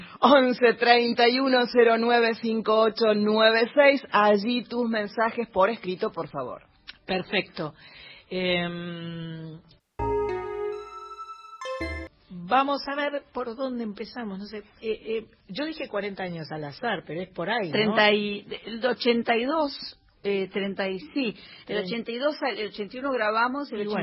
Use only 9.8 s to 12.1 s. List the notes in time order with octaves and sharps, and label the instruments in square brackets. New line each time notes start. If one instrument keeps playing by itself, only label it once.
[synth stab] A1 [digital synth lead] G#4 [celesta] A#5
[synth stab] F#4
[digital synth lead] E6
[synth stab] C5 C6 [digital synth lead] A6
[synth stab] D#2 E4 C7